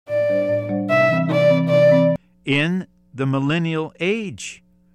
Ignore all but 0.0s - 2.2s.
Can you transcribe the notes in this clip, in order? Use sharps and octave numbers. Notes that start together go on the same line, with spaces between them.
A2 D5
G3 D4 C5
A2
G3 D4 C5
C3 E5
E3 C4
C3 D5
E3 C4
C3 D5
E3 C4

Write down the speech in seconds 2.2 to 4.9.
in the millennial age.